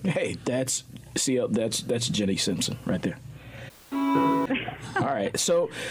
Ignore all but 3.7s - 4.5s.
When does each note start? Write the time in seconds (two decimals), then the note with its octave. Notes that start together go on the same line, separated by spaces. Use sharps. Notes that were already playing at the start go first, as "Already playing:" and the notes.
3.92 C#4 E4
4.15 E3